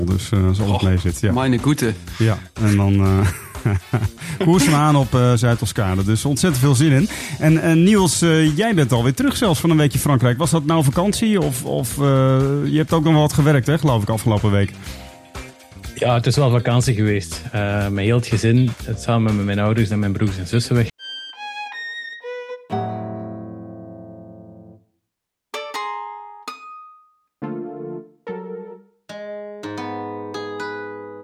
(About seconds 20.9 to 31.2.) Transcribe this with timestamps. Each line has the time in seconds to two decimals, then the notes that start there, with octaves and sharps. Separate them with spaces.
21.01 G6
21.35 G#5
21.74 A#6
22.23 B4
22.70 F2 A2 F#3 G4 F#5
25.54 A4 D5 D6
25.74 G#4 A#5 C6
26.48 D#6
27.42 D3 F3 A3 A#3 F4 A4
28.27 F#3 G3 A4 A#4
29.09 G#3
29.63 G#2
29.77 B3
30.34 G#4
30.60 B4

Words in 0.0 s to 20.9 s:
Dus uh, zoals oh, het mee zit. Ja. Meine goede. Ja, en dan koers me aan op Zuid-Toscane. Dus ontzettend veel zin in. En, en Niels, jij bent alweer terug zelfs van een weekje Frankrijk. Was dat nou vakantie of, of je hebt ook nog wat gewerkt hè, geloof ik, afgelopen week? Ja, het is wel vakantie geweest. Uh, met heel het gezin, samen met mijn ouders en mijn broers en zussen weg